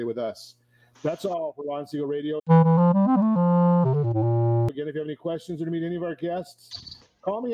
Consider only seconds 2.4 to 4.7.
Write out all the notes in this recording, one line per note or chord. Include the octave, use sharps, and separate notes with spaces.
E3
E3
F3
G3
C4
G3
A3
F3
C3
D3
A#2
A2
A#2